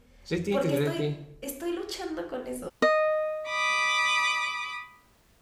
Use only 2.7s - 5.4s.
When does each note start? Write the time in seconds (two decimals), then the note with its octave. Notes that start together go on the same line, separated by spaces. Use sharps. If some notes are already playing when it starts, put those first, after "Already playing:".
2.82 D#5
3.48 B5 D6 D#6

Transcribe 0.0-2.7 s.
Sí, tiene porque que estoy, estoy luchando con eso.